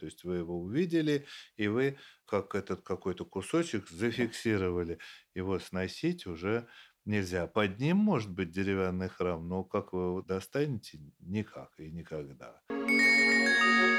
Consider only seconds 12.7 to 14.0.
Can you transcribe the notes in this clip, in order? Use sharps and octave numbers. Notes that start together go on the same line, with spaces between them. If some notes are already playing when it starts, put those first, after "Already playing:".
Already playing: A#3 C#4 G#4 C#5
C#7
A#6
C#7
A#6
A#3 F#4 C#5 A#6
G#6
D#6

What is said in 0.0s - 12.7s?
То есть вы его увидели, и вы как этот какой-то кусочек зафиксировали. Его сносить уже нельзя. Под ним может быть деревянный храм, но как вы его достанете, никак и никогда.